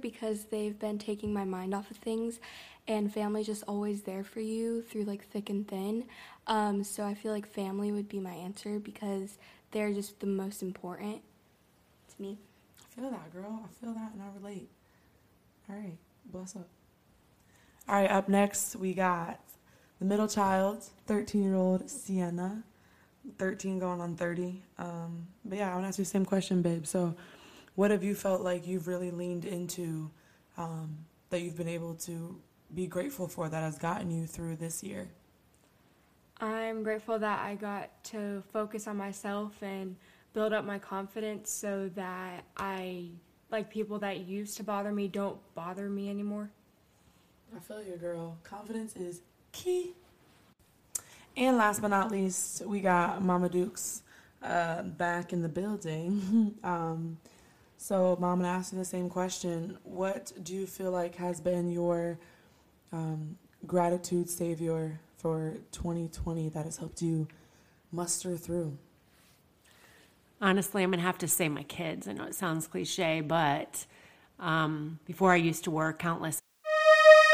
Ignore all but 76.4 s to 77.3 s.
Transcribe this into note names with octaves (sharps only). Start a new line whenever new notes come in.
D#5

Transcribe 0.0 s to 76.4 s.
because they've been taking my mind off of things, and family's just always there for you through like thick and thin. Um, so I feel like family would be my answer because they're just the most important to me. I feel that, girl. I feel that, and I relate. All right, bless up. All right, up next we got the middle child, 13 year old Sienna. 13 going on 30. Um, but yeah, I want to ask you the same question, babe. So, what have you felt like you've really leaned into um, that you've been able to be grateful for that has gotten you through this year? I'm grateful that I got to focus on myself and build up my confidence so that I, like people that used to bother me, don't bother me anymore. I feel you, girl. Confidence is key. And last but not least, we got Mama Dukes uh, back in the building. um, so, Mom, I'm gonna ask you the same question. What do you feel like has been your um, gratitude savior for 2020 that has helped you muster through? Honestly, I'm gonna have to say my kids. I know it sounds cliche, but um, before I used to work countless